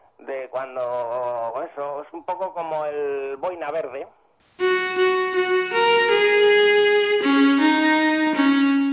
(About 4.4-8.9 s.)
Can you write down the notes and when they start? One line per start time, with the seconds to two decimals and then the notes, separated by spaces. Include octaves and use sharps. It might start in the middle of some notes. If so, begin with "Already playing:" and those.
4.61 F#4
4.98 F#4
5.35 F#4
5.73 A#4
6.10 G#4
7.23 C#4
7.60 D#4
8.35 C#4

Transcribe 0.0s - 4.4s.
de cuando eso, es un poco como el boina verde